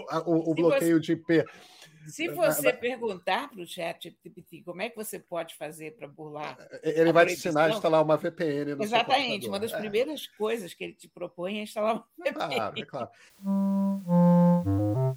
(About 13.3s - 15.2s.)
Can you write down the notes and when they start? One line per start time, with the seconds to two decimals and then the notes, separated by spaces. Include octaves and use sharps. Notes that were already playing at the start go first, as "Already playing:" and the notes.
13.42 G3
14.03 F3
14.64 G2
14.79 G#2
14.95 C3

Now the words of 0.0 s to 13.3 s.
o, o bloqueio você, de IP. Se você perguntar para o chat como é que você pode fazer para burlar. Ele vai te ensinar a instalar uma VPN no Exatamente, uma das é. primeiras coisas que ele te propõe é instalar uma VPN. Claro, é claro.